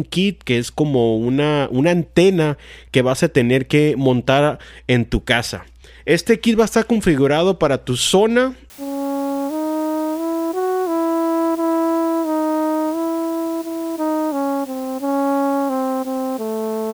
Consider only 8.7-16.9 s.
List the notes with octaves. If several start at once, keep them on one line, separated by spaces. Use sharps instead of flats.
C#4
D#4
E4
F#4
E4
E4
D#4
E4
E4
D#4
C#4
C4
C#4
C4
C4
A3